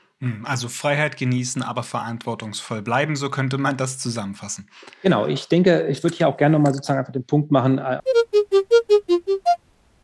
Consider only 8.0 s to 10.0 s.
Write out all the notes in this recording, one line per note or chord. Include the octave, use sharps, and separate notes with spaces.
C5
A#4
G#4
G4
A#4
G#4
F4
G4
F5